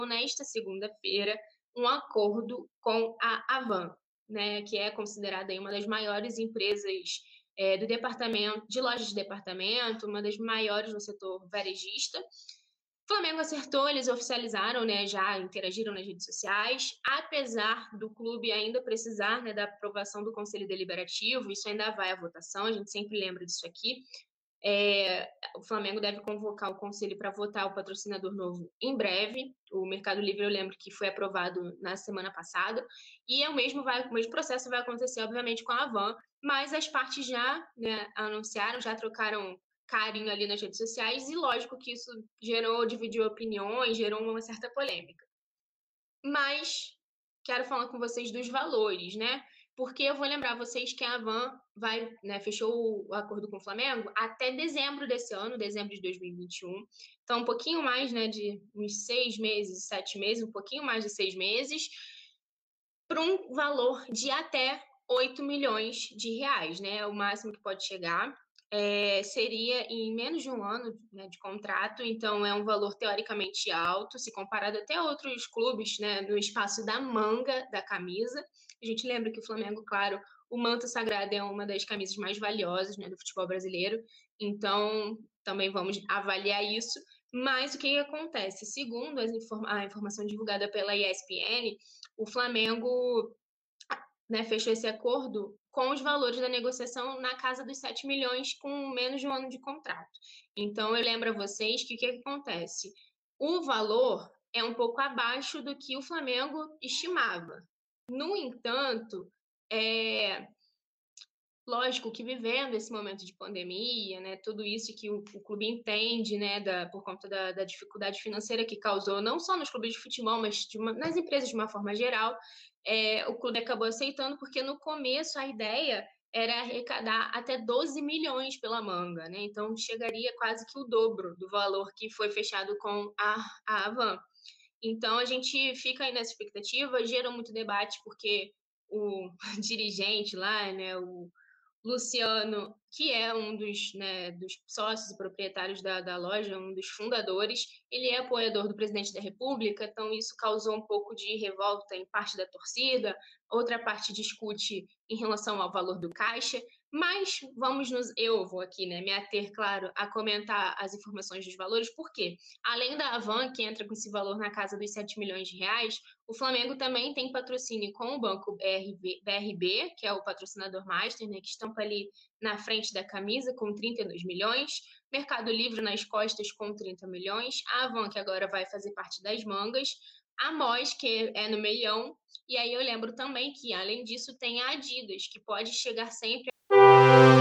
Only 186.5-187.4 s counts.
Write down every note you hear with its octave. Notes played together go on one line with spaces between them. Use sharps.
C3 C4 G4 B4